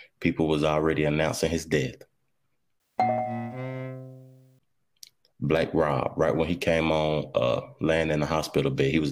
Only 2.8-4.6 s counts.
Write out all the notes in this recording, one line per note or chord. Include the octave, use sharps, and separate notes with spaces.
A#2 F#5
D#5
F#5
A#2
C3